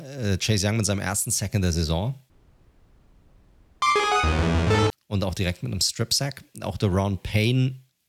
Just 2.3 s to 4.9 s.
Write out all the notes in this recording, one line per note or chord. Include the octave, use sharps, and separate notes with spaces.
C6 D6
G#4
F#5 D#6
D#2
E2
G#2 A4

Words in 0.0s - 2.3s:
Äh, Chase Young mit seinem ersten Sack in der Saison